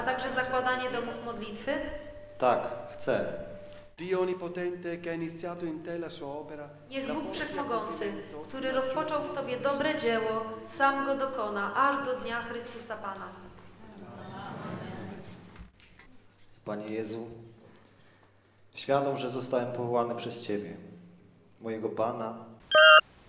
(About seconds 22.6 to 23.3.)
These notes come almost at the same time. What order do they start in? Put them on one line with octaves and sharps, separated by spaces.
G6 D#5 F6